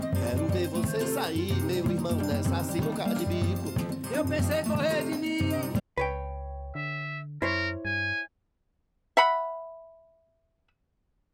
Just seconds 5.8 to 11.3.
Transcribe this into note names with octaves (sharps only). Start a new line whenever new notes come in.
C#2 B4 C#5 G5
D3 E5
F#2 E4 A#4 C5 C#5
G2 G#5
E5 F#5 B5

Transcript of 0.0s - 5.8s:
Quero ver você sair, meu irmão, dessa sinuca de bico. Eu pensei correr de mim,